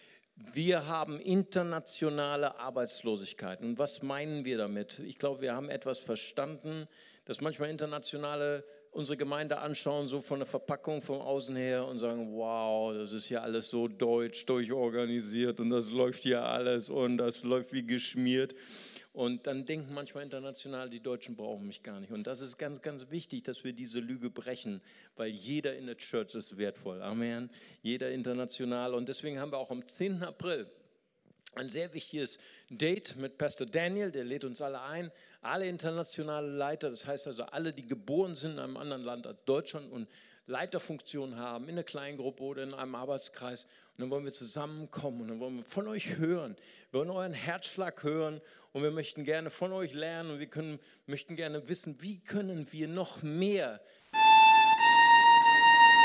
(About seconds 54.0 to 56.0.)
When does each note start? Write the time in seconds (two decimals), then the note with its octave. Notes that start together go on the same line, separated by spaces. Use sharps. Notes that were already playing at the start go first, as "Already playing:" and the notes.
54.16 A5
54.80 A#5
55.44 A#5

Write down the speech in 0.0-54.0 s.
Wir haben internationale Arbeitslosigkeit. Und was meinen wir damit? Ich glaube, wir haben etwas verstanden, dass manchmal internationale unsere Gemeinde anschauen, so von der Verpackung vom Außen her und sagen, wow, das ist ja alles so deutsch durchorganisiert und das läuft hier alles und das läuft wie geschmiert. Und dann denken manchmal international, die Deutschen brauchen mich gar nicht. Und das ist ganz, ganz wichtig, dass wir diese Lüge brechen, weil jeder in der Church ist wertvoll. Amen. Jeder international. Und deswegen haben wir auch am 10. April ein sehr wichtiges Date mit Pastor Daniel, der lädt uns alle ein, alle internationale Leiter, das heißt also alle, die geboren sind in einem anderen Land als Deutschland und Leiterfunktionen haben, in einer Kleingruppe oder in einem Arbeitskreis. Und dann wollen wir zusammenkommen und dann wollen wir von euch hören. Wir wollen euren Herzschlag hören und wir möchten gerne von euch lernen und wir können, möchten gerne wissen, wie können wir noch mehr